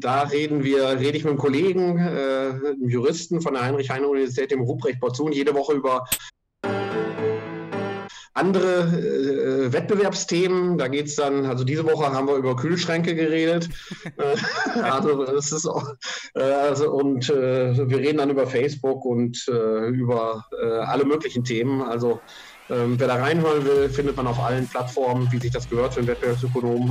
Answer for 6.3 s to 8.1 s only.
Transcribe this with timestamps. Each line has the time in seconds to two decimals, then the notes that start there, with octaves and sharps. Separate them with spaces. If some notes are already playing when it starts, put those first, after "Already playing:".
6.64 A2 G3
6.91 E3 A3
7.18 A2 A3
7.46 E3
7.72 A2 G3